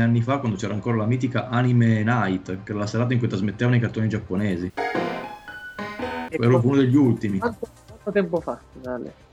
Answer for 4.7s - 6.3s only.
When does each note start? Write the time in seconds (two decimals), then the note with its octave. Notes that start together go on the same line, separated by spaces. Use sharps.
4.77 G#4 A#4 F5 F#5
4.94 C3 F3 G#3 A#3 B3
5.24 G#5
5.48 F#6
5.79 G#3
5.99 E2 B3